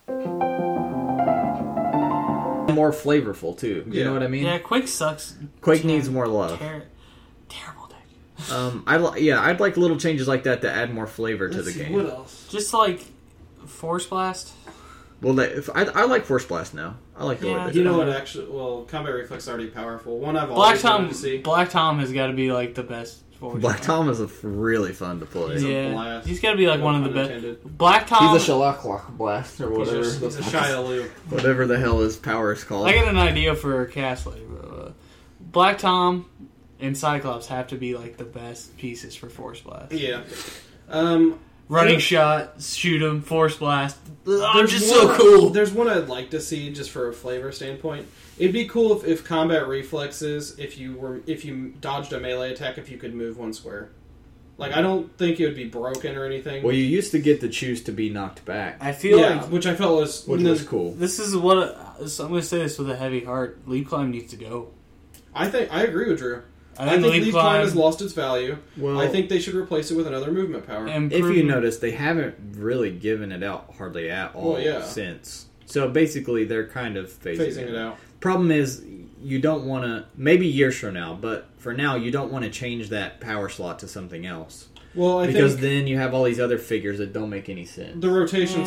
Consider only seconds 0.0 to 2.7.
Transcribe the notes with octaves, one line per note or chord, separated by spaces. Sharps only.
C4
F3
C4 G5
F3
E2
C3
C3 G5
F5
E2 E5
F5
D2
D2
D2 E5
F5
D3 A5
A#5
D3 C6
D2
C4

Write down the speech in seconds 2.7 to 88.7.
be more flavorful too. You Yeah. know what I mean? yeah, Quake sucks. Quake Ter- needs more love. ter- terrible deck. Um, I li- yeah, I'd like little changes like that to add more flavor that. to the see, game. What else? Just like Force Blast. Well, they, if, I, I like Force Blast now. I like the Yeah. way they You know it. what? Actually, well, combat reflex is already powerful. One I've Black always wanted Tom. to see. Black Tom has got to be like the best. Force Black Blast. Tom is a f- really fun to play. He's a Yeah, blast. he's got to be like one of the best. intended. Black Tom. He's a Shillelagh Blast or He's whatever. a, he's a Shia Lu. whatever the hell his power is called. I got an idea for a cast later. Uh, Black Tom and Cyclops have to be like the best pieces for Force Blast. Yeah. Um, Running Yeah. shot, shoot him, Force Blast. I'm there's just one- so cool. There's one I'd like to see just for a flavor standpoint. It'd be cool if, if combat reflexes, if you were if you dodged a melee attack, if you could move one square. Like I don't think it would be broken or anything. well, you used to get to choose to be knocked back, I feel yeah, like which I felt was which was cool. this is what I'm going to say this with a heavy heart. Leap climb needs to go. I think I agree with Drew. I I think, think leap, leap climb, climb has lost its value. Well, I think they should replace it with another movement power. if you notice, they haven't really given it out hardly at all Well, yeah. since. So basically, they're kind of phasing, phasing it out. Problem is, you don't want to. Maybe years from now, but for now, you don't want to change that power slot to something else Well, I because think then you have all these other figures that don't make any sense. the rotation Yeah.